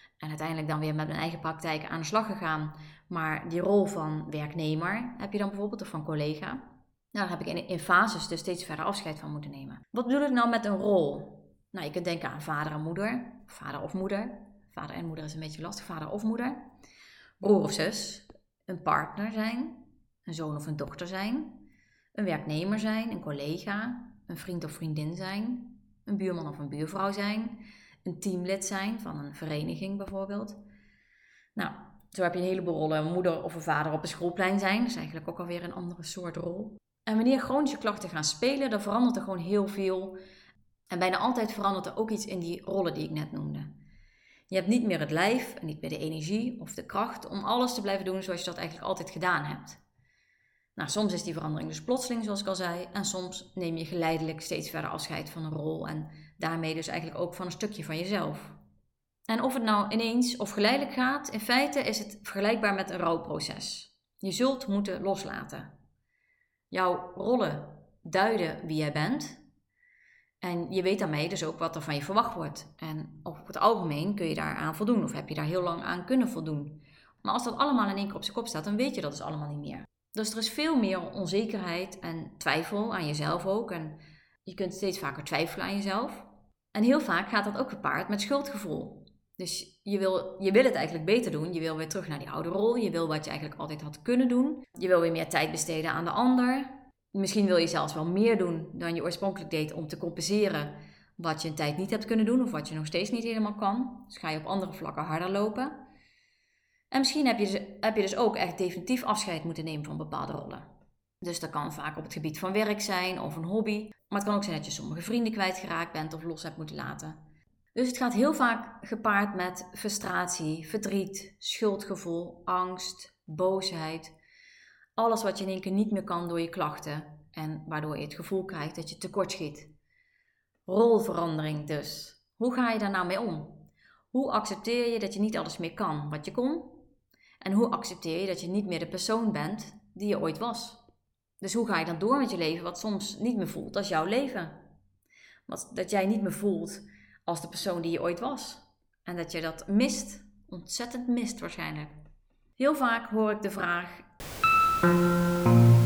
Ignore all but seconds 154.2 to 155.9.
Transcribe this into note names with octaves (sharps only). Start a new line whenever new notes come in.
E6
F3
A#2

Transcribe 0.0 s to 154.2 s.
en uiteindelijk dan weer met mijn eigen praktijk aan de slag gegaan. Maar die rol van werknemer heb je dan bijvoorbeeld, of van collega. Nou, daar heb ik in, in fases dus steeds verder afscheid van moeten nemen. Wat bedoel ik nou met een rol? Nou, je kunt denken aan vader en moeder, vader of moeder. Vader en moeder is een beetje lastig, vader of moeder. Broer of zus, een partner zijn, een zoon of een dochter zijn, een werknemer zijn, een collega, een vriend of vriendin zijn, een buurman of een buurvrouw zijn, een teamlid zijn van een vereniging bijvoorbeeld. Nou, zo heb je een heleboel rollen. Een moeder of een vader op een schoolplein zijn, dat is eigenlijk ook alweer een andere soort rol. En wanneer chronische klachten gaan spelen, dan verandert er gewoon heel veel. En bijna altijd verandert er ook iets in die rollen die ik net noemde. Je hebt niet meer het lijf en niet meer de energie of de kracht om alles te blijven doen zoals je dat eigenlijk altijd gedaan hebt. Nou, soms is die verandering dus plotseling, zoals ik al zei, en soms neem je geleidelijk steeds verder afscheid van een rol en daarmee dus eigenlijk ook van een stukje van jezelf. En of het nou ineens of geleidelijk gaat, in feite is het vergelijkbaar met een rouwproces. Je zult moeten loslaten. Jouw rollen duiden wie jij bent en je weet daarmee dus ook wat er van je verwacht wordt. En op het algemeen kun je daaraan voldoen of heb je daar heel lang aan kunnen voldoen. Maar als dat allemaal in één keer op zijn kop staat, dan weet je dat dus allemaal niet meer. Dus er is veel meer onzekerheid en twijfel aan jezelf ook. En je kunt steeds vaker twijfelen aan jezelf. En heel vaak gaat dat ook gepaard met schuldgevoel. Dus je wil, je wil het eigenlijk beter doen. Je wil weer terug naar die oude rol. Je wil wat je eigenlijk altijd had kunnen doen. Je wil weer meer tijd besteden aan de ander. Misschien wil je zelfs wel meer doen dan je oorspronkelijk deed om te compenseren wat je een tijd niet hebt kunnen doen of wat je nog steeds niet helemaal kan. Dus ga je op andere vlakken harder lopen. En misschien heb je, dus, heb je dus ook echt definitief afscheid moeten nemen van bepaalde rollen. Dus dat kan vaak op het gebied van werk zijn of een hobby. Maar het kan ook zijn dat je sommige vrienden kwijtgeraakt bent of los hebt moeten laten. Dus het gaat heel vaak gepaard met frustratie, verdriet, schuldgevoel, angst, boosheid. Alles wat je in één keer niet meer kan door je klachten en waardoor je het gevoel krijgt dat je tekortschiet. Rolverandering dus. Hoe ga je daar nou mee om? Hoe accepteer je dat je niet alles meer kan wat je kon? En hoe accepteer je dat je niet meer de persoon bent die je ooit was? Dus hoe ga je dan door met je leven wat soms niet meer voelt als jouw leven? Wat, dat jij niet meer voelt als de persoon die je ooit was. En dat je dat mist, ontzettend mist waarschijnlijk. Heel vaak hoor ik de vraag: